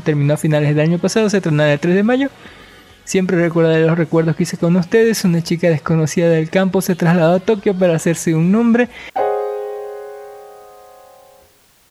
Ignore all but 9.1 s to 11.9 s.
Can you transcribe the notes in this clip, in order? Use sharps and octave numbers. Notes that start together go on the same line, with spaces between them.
G#4 C5 C#5 D#5 F#5 G5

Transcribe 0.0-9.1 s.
Terminó a finales del año pasado. Se estrenará el 3 de mayo. Siempre recordaré los recuerdos que hice con ustedes. Una chica desconocida del campo se trasladó a Tokio para hacerse un nombre